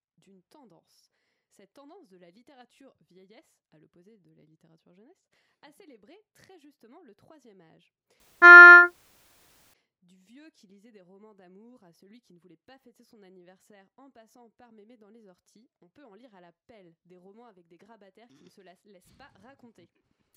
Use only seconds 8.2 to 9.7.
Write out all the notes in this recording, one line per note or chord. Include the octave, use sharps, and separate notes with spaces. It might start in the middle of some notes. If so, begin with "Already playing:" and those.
F4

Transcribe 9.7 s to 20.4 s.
Du vieux qui lisait des romans d'amour à celui qui ne voulait pas fêter son anniversaire en passant par mémé dans les orties, on peut en lire à la pelle des romans avec des grabataires qui ne se laissent pas raconter.